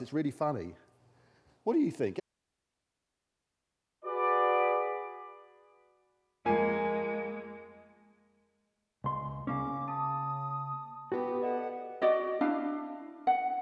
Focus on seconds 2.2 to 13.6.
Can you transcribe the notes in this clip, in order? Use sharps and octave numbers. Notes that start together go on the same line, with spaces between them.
F#4 G#4 B4 D5
F2 G#3 A#3 G#5
C#2 C6
C#3 A#3 C#4 D6
A5 D#6
B3 F#4 G4
A4 D5 D#5 F#5
F#4 D5 D#5
D4 E4 F5
F#5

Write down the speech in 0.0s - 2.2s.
It's really funny. What do you think?